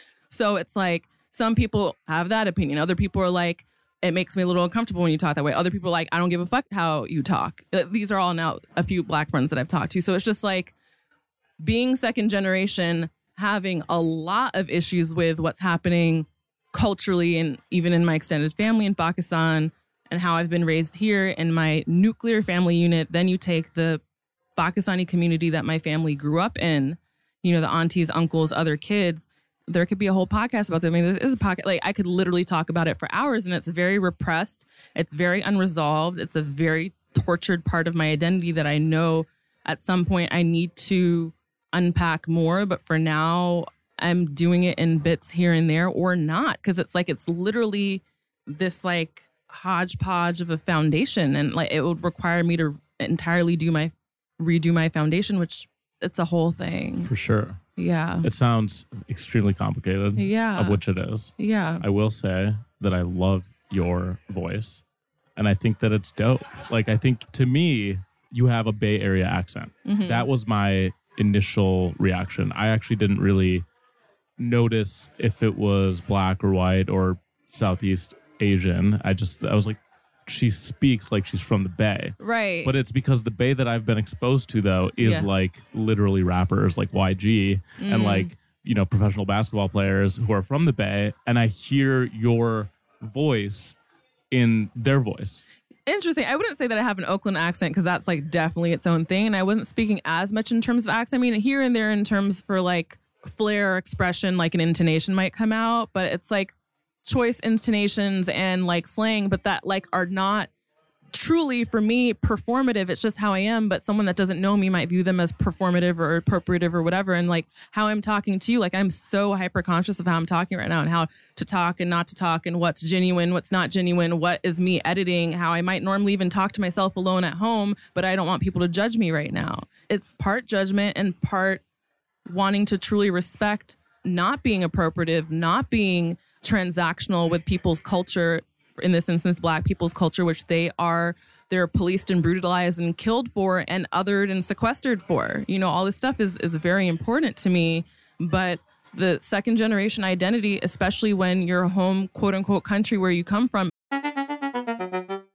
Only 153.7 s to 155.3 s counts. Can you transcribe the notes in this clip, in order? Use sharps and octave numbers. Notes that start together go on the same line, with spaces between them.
C#4
D4
C#4
D4
C#4
B3
A#3
F#3
F#3
G3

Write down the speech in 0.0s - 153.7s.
So it's like, some people have that opinion. Other people are like, it makes me a little uncomfortable when you talk that way. Other people are like, I don't give a fuck how you talk. Uh, These are all now a few black friends that I've talked to. So it's just like being second generation having a lot of issues with what's happening culturally and even in my extended family in Pakistan and how I've been raised here in my nuclear family unit. Then you take the Pakistani community that my family grew up in, you know, the aunties, uncles, other kids. There could be a whole podcast about them. I mean, this is a podcast, like, I could literally talk about it for hours, and it's very repressed. It's very unresolved. It's a very tortured part of my identity that I know at some point I need to unpack more. But for now, I'm doing it in bits here and there or not, because it's like, it's literally this like hodgepodge of a foundation. And like, it would require me to entirely do my, redo my foundation, which it's a whole thing. For sure. Yeah. It sounds extremely complicated. Yeah. Of which it is. Yeah. I will say that I love your voice and I think that it's dope. Like, I think to me, you have a Bay Area accent. Mhm. That was my initial reaction. I actually didn't really notice if it was black or white or Southeast Asian. I just, I was like, she speaks like she's from the Bay. right. But it's because the Bay that I've been exposed to, though, is Yeah. like literally rappers like YG and Mm. like, you know, professional basketball players who are from the Bay. And I hear your voice in their voice. Interesting. I wouldn't say that I have an Oakland accent because that's like definitely its own thing. And I wasn't speaking as much in terms of accent. I mean, here and there in terms for like flair expression, like an intonation might come out, but it's like choice intonations and like slang, but that like are not truly for me performative. It's just how I am. But someone that doesn't know me might view them as performative or appropriative or whatever. And like how I'm talking to you, like I'm so hyper conscious of how I'm talking right now and how to talk and not to talk and what's genuine, what's not genuine, what is me editing, how I might normally even talk to myself alone at home, but I don't want people to judge me right now. It's part judgment and part wanting to truly respect not being appropriative, not being transactional with people's culture, in this instance, black people's culture, which they are they're policed and brutalized and killed for and othered and sequestered for. You know, all this stuff is is very important to me. But the second generation identity, especially when your home quote unquote country where you come from